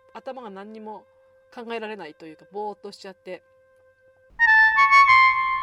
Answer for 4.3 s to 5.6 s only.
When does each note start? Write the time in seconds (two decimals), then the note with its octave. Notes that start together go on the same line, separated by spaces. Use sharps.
4.40 A#5
4.47 A5
4.77 C#6
4.91 C#6
5.08 C6